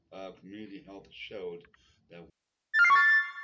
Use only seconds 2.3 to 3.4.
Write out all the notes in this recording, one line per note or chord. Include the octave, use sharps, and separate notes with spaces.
A6
F6
C7
C#6
A6